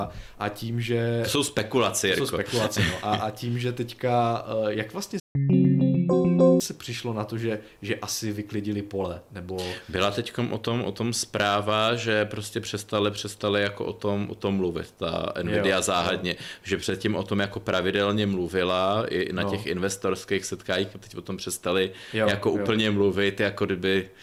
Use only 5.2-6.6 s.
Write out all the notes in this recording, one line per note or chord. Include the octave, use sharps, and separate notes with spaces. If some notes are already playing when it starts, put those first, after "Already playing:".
C#3
F#3 C4
C#3
F#3 C4
F3
C4 F#4 C5
F3
C4 F#4 C5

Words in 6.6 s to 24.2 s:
se přišlo na to, že, že asi vyklidili pole, nebo... Byla teď o tom, o tom zpráva, že prostě přestali, přestali jako o tom, o tom mluvit, ta Nvidia jo, záhadně, jo. že předtím o tom jako pravidelně mluvila i na no. těch investorských setkáních, teď o tom přestali jo, jako jo. úplně mluvit, jako kdyby...